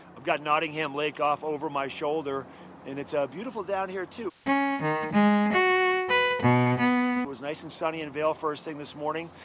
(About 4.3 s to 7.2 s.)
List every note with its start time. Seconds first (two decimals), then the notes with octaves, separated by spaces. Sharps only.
4.46 C#4
4.82 D#3
5.12 G#3
5.53 F#4
6.09 B4
6.42 B2
6.79 B3